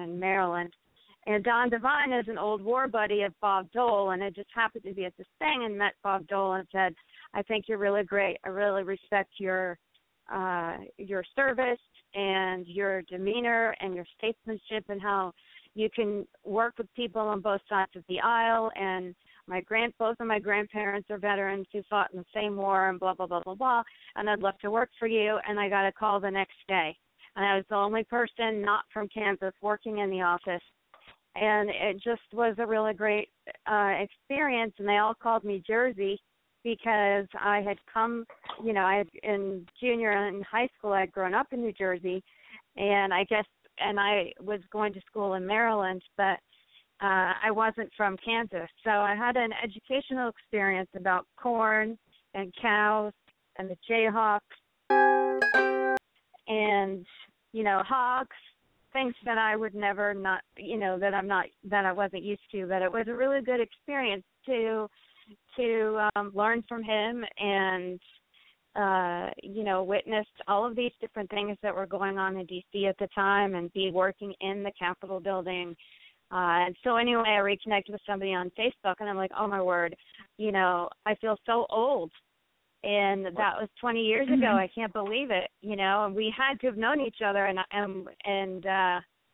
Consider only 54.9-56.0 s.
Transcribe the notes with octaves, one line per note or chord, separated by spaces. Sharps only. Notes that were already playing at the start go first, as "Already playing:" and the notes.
Already playing: C4 G4 G#5
G#5
C4 D#4 G4 G5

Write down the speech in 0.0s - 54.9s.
in Maryland. And Don Devine is an old war buddy of Bob Dole and I just happened to be at this thing and met Bob Dole and said, I think you're really great. I really respect your uh your service and your demeanor and your statesmanship and how you can work with people on both sides of the aisle and my grand both of my grandparents are veterans who fought in the same war and blah blah blah blah blah and I'd love to work for you and I got a call the next day. And I was the only person not from Kansas working in the office. And it just was a really great uh experience and they all called me Jersey because I had come, you know, I had in junior and high school I'd grown up in New Jersey and I guess and I was going to school in Maryland, but uh I wasn't from Kansas. So I had an educational experience about corn and cows and the Jayhawks